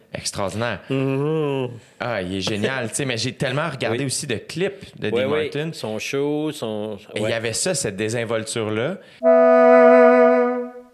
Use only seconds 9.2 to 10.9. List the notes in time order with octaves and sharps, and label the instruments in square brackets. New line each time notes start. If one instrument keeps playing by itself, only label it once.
[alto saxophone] B3 [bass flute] E5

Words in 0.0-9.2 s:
Extraordinaire. Ah, il est génial. tu sais, mais j'ai tellement regardé Oui. aussi de clips de Dean ouais. Martin. Son show, son... Et il ouais. y avait ça, cette désinvolture-là.